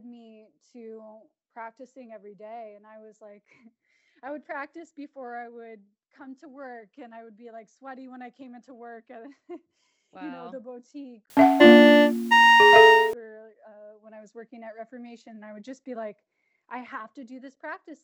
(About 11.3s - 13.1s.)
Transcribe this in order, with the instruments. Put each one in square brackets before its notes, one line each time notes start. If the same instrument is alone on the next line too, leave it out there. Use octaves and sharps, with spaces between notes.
[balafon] C#4 E5 F#5
[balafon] A#3 F4 [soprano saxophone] D4
[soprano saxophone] A#5
[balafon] G#4
A4 E5 F5